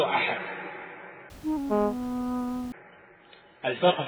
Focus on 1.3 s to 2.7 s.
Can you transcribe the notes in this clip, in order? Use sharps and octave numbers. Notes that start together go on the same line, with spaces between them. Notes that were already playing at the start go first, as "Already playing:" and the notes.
D#4
C#4
G#3 B3